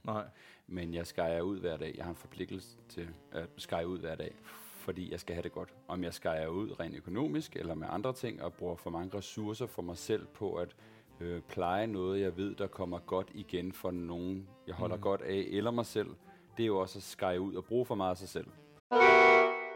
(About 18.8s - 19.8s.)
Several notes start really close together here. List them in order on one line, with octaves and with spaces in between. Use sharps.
B3 A#4 F#4 G4 E4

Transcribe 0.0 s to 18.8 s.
Nej. Men jeg skærer ud hver dag. Jeg har en forpligtelse til at skære ud hver dag, fordi jeg skal have det godt. Om jeg skærer ud rent økonomisk eller med andre ting, og bruger for mange ressourcer for mig selv på at øh, pleje noget, jeg ved, der kommer godt igen for nogen, jeg holder mm. godt af, eller mig selv, det er jo også at skære ud og bruge for meget af sig selv.